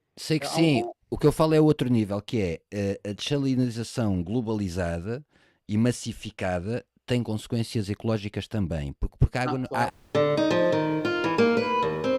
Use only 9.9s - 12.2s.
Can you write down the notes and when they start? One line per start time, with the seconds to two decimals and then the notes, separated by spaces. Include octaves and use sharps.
10.15 D3
10.37 D#4
10.50 F3
10.72 D#3
11.05 F4
11.24 E3
11.38 A#3
11.57 B4
11.83 D#2
12.04 C4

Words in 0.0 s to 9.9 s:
Sei que sim. Um... O que eu falo é outro nível, que é uh, a desalinização globalizada e massificada tem consequências ecológicas também, porque, porque a, água, ah, claro.